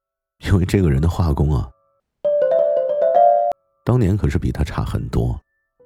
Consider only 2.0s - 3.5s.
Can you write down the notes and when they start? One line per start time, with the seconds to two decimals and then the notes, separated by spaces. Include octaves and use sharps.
2.25 D5
2.42 C5
2.51 E5
2.59 D5
2.77 C5
2.89 D5
3.02 C5 E5
3.15 D5 F5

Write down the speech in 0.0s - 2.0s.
因为这个人的画工啊，